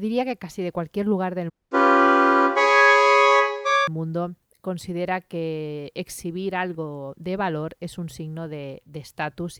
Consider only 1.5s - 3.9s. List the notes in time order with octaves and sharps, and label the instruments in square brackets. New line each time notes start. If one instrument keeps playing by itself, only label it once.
[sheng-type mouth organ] C#4 F4 G4 B4
G#4 C#5 G#5 B5 C#6
C#5 D6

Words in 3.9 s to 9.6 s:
mundo, considera que exhibir algo de valor es un signo de estatus